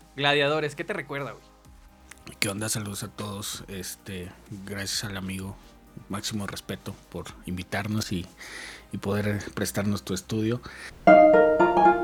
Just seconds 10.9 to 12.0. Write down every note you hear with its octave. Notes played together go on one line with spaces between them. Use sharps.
D#4 F5
A#4
F4 A#5
G#5
F4